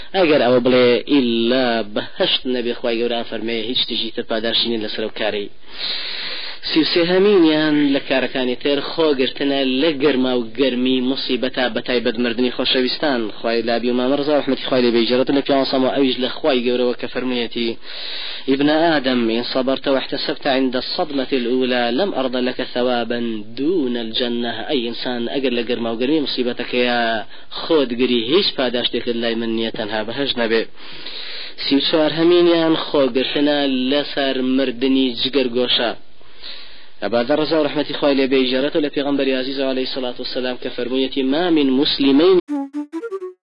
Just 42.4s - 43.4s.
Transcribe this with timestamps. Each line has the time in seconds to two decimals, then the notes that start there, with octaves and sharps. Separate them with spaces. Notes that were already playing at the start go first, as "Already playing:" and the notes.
42.49 D4
42.56 C#4
42.74 D4
42.93 E4
43.02 A#4
43.11 G4
43.21 F#4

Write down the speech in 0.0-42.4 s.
أجر أو بلي إلا بهشت نبي خواي قورا فرمي هيج تجي تباداشين لسرو كاري سیوسێهەمینیان لە کارەکانی تر خۆگرتنە لە گەرما و گەرمی مصیبەتا بەتایبەت مردنی خۆشەویستان. خی لابی و مامەڕزا رحمەتی خی لە بێژرەت لە پیانسەمە ئەویش لە خی گەورەوە کە فەرموویەتی ابن آدم إن صبرت واحتسبت عند الصدمة الأولى لم أرض لك ثوابا دون الجنة. أي إنسان أجر لقرما وقرمي مصيبتك يا خود قري؟ هيش پاداشتك الله من نيتنها بهج نبي. سيو چوار همينيان خو قرتنا لسر مردني جگر گوشا أبا ذر رضا رحمة خوالي بيجرته لبيغمبر عزيز عليه الصلاة والسلام كفرمية ما من مسلمين